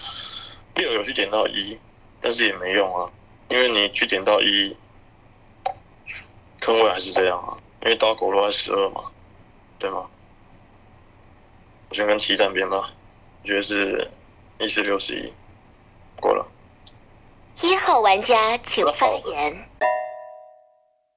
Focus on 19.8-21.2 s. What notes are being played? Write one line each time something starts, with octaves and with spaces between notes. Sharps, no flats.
D#5 E5 F#5 B5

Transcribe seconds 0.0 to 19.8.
六有去点到一，但是也没用啊，因为你去点到一，坑位还是这样啊，因为刀狗落在十二嘛，对吗？我先跟七站边吧，我觉得是一四六十一，过了。一号玩家请发言。